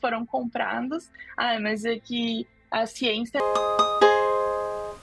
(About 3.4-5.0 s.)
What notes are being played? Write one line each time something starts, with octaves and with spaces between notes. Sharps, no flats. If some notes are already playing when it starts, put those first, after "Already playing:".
Already playing: G#4 C5 D#5
D#6
D#6
G#4 C5 D#5